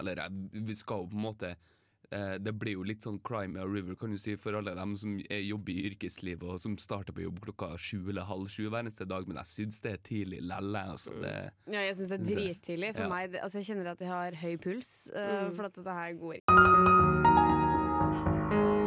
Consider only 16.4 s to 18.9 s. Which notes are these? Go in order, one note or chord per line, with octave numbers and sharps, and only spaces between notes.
F#3 D#6
F6
D#6
F#3
D#6
D#2
D#3 A#5
G#5
D#3 A#5
D#3
G#1
G#1
G#3